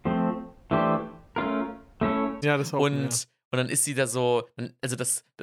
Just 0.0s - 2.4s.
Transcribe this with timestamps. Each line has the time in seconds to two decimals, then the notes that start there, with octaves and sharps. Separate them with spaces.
0.05 F3 A3 C4
0.71 E3 A3 D4 G4 C5
1.36 A3 C#4 F4 A#4
2.01 A3 C#4 E4 A4 C#5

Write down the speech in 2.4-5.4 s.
Ja, das war und, Open Air. und dann ist sie da so, also das,